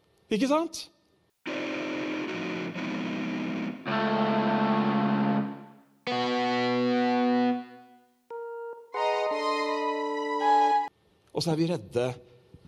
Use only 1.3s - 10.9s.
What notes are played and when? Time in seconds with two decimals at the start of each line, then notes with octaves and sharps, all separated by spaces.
1.47 C4 D#4 F4 G4 C5 D5
2.28 A2 F3 G#3 C4 D#4 F#4
2.75 F3 F#3 G#3 B3 C4 D#4
3.88 C#2 A3
6.07 B3 F#4
8.30 A#4
8.94 G#4 B4 D#5 F#5 A#5 C6
9.31 D4 A4 D#5 C6
9.73 B5
10.42 G#5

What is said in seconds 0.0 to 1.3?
Ikke sant?